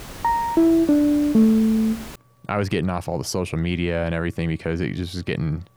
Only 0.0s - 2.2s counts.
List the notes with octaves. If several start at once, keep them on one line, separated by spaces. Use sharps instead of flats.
A#5
E4
D4
A3